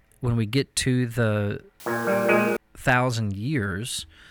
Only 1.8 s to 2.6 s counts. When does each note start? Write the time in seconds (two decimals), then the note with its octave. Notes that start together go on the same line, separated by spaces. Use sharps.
1.86 A#2
2.07 A#2 G3
2.29 A#2 G#3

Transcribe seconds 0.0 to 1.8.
when we get to the